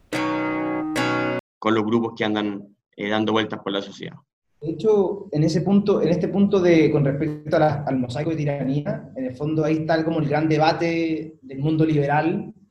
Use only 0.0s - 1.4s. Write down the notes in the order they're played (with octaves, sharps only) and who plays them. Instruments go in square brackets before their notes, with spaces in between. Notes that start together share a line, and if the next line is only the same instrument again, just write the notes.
[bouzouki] B2 F#3 C#4 [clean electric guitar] D#3 D#4
[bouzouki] B2 F#3 C#4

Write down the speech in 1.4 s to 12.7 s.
con los grupos que andan eh, dando vueltas por la sociedad. De hecho, en ese punto, en este punto de, con respecto al mosaico de tiranía, en el fondo ahí está como el gran debate del mundo liberal,